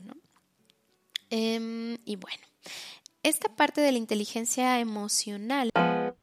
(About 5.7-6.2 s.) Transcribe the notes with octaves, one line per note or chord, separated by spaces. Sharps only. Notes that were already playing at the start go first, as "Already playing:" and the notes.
F3 G#3 B3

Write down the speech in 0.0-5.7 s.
¿no? Em, y bueno, esta parte de la inteligencia emocional